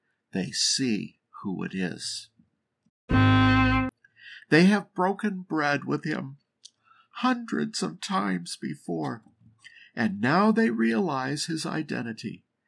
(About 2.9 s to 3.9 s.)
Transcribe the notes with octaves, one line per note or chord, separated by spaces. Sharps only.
G#1 C4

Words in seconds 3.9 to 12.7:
They have broken bread with him hundreds of times before, and now they realize his identity.